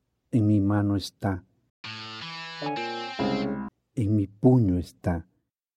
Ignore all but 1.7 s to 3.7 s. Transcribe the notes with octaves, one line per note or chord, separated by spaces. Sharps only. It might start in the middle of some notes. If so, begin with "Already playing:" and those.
A2
E3
D3 C#5 G#5
A#2 C4
C2 C#3 G#3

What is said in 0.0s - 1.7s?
En mi mano está,